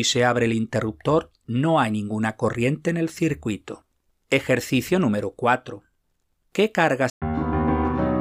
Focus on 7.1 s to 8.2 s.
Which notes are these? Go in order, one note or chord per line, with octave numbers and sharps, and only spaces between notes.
D#2
D#3 B3
D#2
D#3 B3
B2
F#3 D#4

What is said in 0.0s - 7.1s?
se abre el interruptor, no hay ninguna corriente en el circuito. Ejercicio número 4. ¿Qué carga